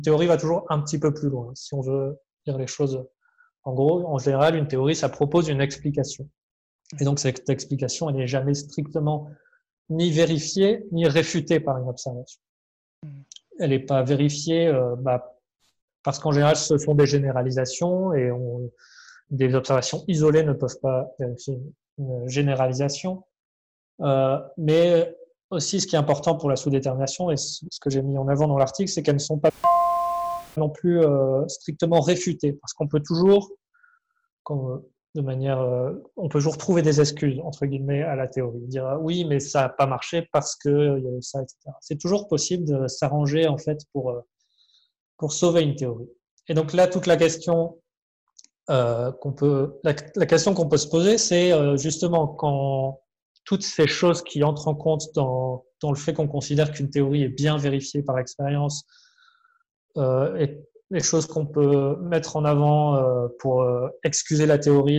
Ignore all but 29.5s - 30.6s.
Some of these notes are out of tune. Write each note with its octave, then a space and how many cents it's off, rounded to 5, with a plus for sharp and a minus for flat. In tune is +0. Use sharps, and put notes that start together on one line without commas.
F5 -20 C6 +0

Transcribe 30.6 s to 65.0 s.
non plus euh, strictement réfutées, parce qu'on peut toujours, de manière, euh, on peut toujours trouver des excuses entre guillemets à la théorie, dire ah oui, mais ça n'a pas marché parce que il y a ça, etc. C'est toujours possible de s'arranger en fait pour euh, pour sauver une théorie. Et donc là, toute la question euh, qu'on peut, la, question qu'on peut se poser, c'est euh, justement quand toutes ces choses qui entrent en compte dans dans le fait qu'on considère qu'une théorie est bien vérifiée par expérience euh, et les choses qu'on peut mettre en avant euh, pour euh, excuser la théorie